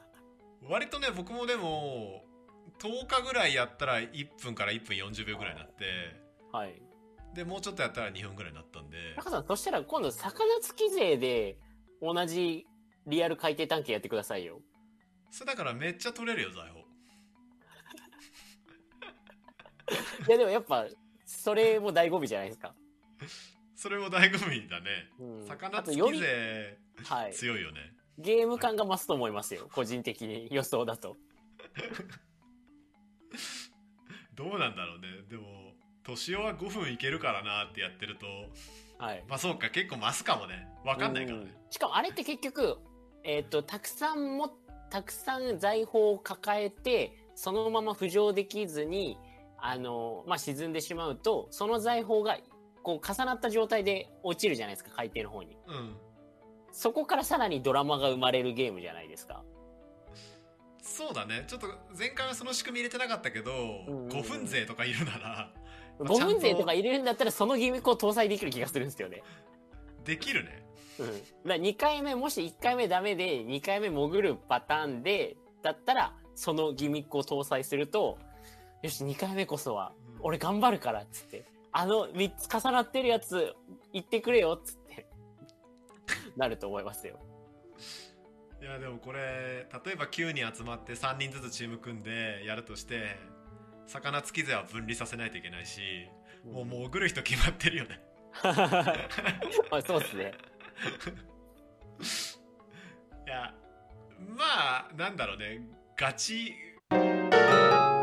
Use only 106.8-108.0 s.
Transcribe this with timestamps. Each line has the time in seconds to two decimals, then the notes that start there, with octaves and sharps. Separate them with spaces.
106.91 F#3 G3 A#3 D#4 C5
107.32 A#2 A3 A4 A#4 D5 F#5
107.48 C#3 F#3 G3 D#6 E6
107.71 C#4 G#4 G#5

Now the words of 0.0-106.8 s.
割とね僕もでも 10日ぐらいやったら1分から1分40秒ぐらいになって はい。でもうちょっとやったら2分ぐらいになったんで中さん、そしたら今度、魚付き勢で 同じリアル海底探検やってくださいよ。それだからめっちゃ取れるよ財宝いや、でもやっぱ、それも醍醐味じゃないですか。それも醍醐味だねうん魚付き勢はい。強いよねゲーム感が増すと思いますよ。個人的に予想だと。どうなんだろうねでも年男は5分いけるからなってやってると はい。まあそうか結構増すかもね分かんないからねうんしかもあれって結局、えっ、と、たくさんも、たくさん財宝を抱えて、そのまま浮上できずに、あの、まあ、沈んでしまうと、その財宝が、こう、重なった状態で落ちるじゃないですか、海底の方に。うんそこからさらにドラマが生まれるゲームじゃないですか。そうだねちょっと 前回はその仕組み入れてなかったけど、うんうん5分勢とかいるなら 5分勢とか入れるんだったら、そのギミックを搭載できる気がするんですよね。できるねうん。だから2回目、もし1回目ダメで、2回目潜るパターンで、だったら、そのギミックを搭載すると、よし、2回目こそは、俺頑張るから、つって。あの3つ重なってるやつ、言ってくれよ、つって。なると思いますよ。いやでもこれ例えば9人集まって3人ずつチーム組んでやるとして 魚付き勢は分離させないといけないし、もう潜る人決まってるよねまあ、そうですね。いやまあなんだろうねガチ